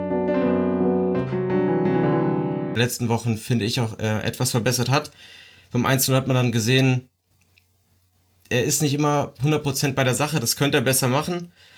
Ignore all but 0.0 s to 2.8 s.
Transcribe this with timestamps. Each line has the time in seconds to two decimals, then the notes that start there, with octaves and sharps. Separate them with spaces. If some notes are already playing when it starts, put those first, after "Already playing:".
Already playing: F#2 D4
0.10 F#3 D4
0.13 B3
0.28 D4
0.34 C4
0.42 B3
0.46 F#2 C4
0.80 F#3 B3
1.14 C3 C4
1.32 F#3
1.50 F#3 G3 D4
1.67 E3
1.85 C3 F#3
1.94 E3
2.03 D3
2.11 E3
2.20 G3 D4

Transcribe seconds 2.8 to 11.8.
den letzten Wochen, finde ich, auch äh, etwas verbessert hat. Beim Einzelnen hat man dann gesehen, er ist nicht immer 100% bei der Sache, das könnte er besser machen.